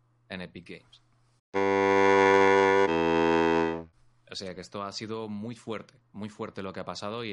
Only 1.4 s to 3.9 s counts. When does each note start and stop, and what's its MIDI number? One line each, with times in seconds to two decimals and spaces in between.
1.55 2.84 43
2.87 3.85 40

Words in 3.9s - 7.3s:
O sea que esto ha sido muy fuerte, muy fuerte lo que ha pasado y